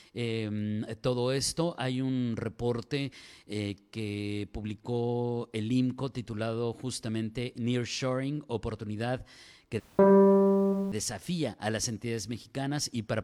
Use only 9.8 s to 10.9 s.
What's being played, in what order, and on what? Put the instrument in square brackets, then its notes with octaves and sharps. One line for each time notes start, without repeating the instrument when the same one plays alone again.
[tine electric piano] G3